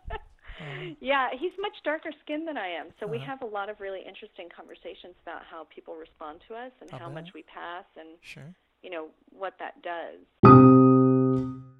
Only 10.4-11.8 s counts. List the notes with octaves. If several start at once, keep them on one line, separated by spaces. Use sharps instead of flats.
C3 D#6